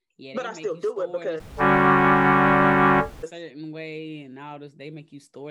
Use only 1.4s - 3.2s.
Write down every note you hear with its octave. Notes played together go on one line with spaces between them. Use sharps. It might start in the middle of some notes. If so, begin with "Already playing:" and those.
D3 G3 C#4 F#4